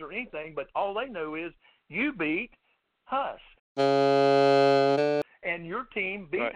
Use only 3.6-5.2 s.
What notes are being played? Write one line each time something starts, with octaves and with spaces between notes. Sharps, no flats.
C#3
D3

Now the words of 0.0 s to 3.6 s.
or anything. But all they know is you beat Huss,